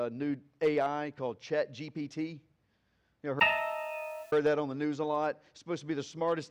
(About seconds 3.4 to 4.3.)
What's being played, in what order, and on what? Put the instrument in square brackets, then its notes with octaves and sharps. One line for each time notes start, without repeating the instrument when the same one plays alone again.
[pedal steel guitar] D#5 E5 A5 A#5